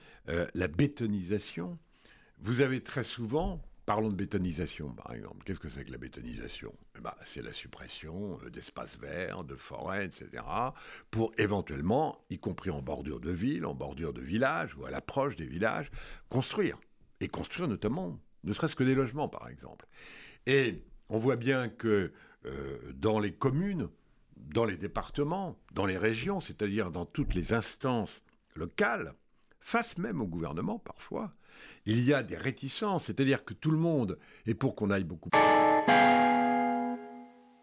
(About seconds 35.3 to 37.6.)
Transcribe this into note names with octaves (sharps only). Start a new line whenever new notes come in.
D#4 G#4 A4 D5
B3 G#4 F5 G5